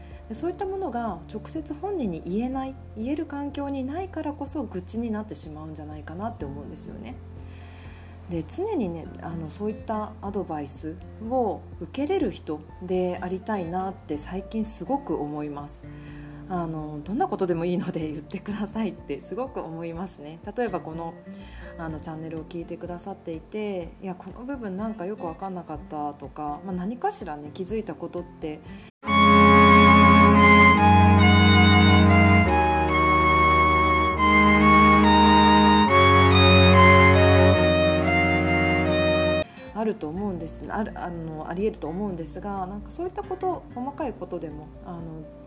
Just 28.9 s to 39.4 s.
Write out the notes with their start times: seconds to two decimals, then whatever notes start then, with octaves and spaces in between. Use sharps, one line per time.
29.09 F2 C#3 G#3 C#6
30.36 C6
30.79 F#2 D#3 G#3 G#5
31.22 F#5
32.08 F5
32.50 D#2 D#3 F#3 G#5
32.93 C#6
34.20 D#2 D#3 G#3 C6
34.63 C#6
35.06 A#5
35.90 F#2 C#3 F#3 C#6
36.33 D#6
36.75 C6
37.18 D#5
37.62 F2 D#3 F#3
38.04 F5
38.47 F5
38.89 D#5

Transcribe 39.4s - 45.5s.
あると思うんですあるあのありえると思うんですがなんかそういったこと細かいことでもあの